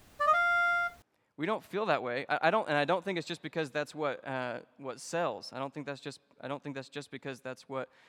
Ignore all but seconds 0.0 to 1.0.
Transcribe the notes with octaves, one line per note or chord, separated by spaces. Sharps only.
D5
D#5
F5